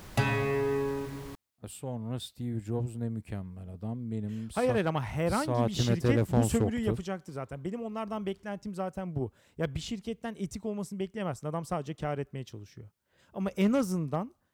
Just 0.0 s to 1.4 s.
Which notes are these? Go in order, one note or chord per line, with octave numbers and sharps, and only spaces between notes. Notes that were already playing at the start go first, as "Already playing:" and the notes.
C#3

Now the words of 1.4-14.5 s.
Sonra Steve Jobs ne mükemmel adam. Benim Hayır hayır ama herhangi bir şirket bu sömürüyü soktu. yapacaktır zaten. Benim onlardan beklentim zaten bu. Ya bir şirketten etik olmasını bekleyemezsin. Adam sadece kar etmeye çalışıyor. Ama en azından